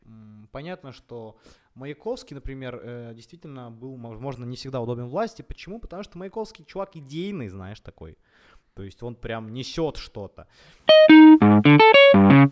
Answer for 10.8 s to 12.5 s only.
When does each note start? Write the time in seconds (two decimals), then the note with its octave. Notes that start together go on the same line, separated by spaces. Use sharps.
10.89 D#5
11.09 D#4
11.42 G#2
11.65 D3
11.80 A4
11.94 C#5
12.14 G2
12.30 C#3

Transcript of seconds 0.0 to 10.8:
м, понятно, что Маяковский, например, э, действительно был, возможно, не всегда удобен власти. Почему? Потому что Маяковский чувак идейный, знаешь, такой. То есть он прям несет что-то.